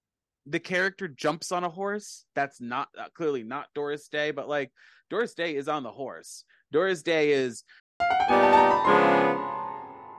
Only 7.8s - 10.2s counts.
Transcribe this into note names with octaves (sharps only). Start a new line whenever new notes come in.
F5
F#5
G5
A#2 G3 B3 D#4 G4 G#5
A5
A5
A#5
B5
C#3 F3 G#3 B3 D4 C6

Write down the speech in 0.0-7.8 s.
the character jumps on a horse. That's not uh, clearly not Doris Day, but like Doris Day is on the horse. Doris Day is